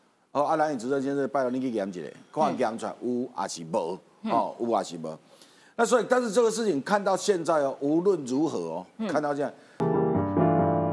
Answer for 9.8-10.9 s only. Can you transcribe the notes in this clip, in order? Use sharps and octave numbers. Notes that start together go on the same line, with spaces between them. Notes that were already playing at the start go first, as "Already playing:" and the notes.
Already playing: C#3 E3 G3 A#3 A5
E3 G3 A#3
G2
E3 A3 D4 F4
G2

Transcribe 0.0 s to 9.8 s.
哦，啊，咱的执政先生拜托你去验一下，看验出来有还是无，哦，有还是无。那所以，但是这个事情看到现在哦，无论如何哦，看到现在，